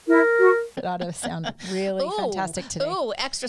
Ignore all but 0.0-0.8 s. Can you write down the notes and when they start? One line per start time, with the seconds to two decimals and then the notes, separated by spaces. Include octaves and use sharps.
0.09 E4 A#4
0.39 F#4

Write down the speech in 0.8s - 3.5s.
it ought to sound really Ooh, fantastic today. Ooh, extra